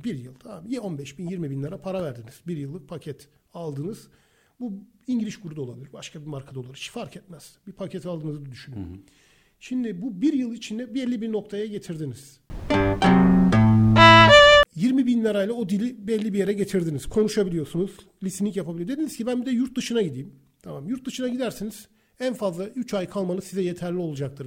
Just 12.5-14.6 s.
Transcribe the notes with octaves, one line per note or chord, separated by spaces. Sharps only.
G2 D4
C3 F#3 G5
A2
E4
D5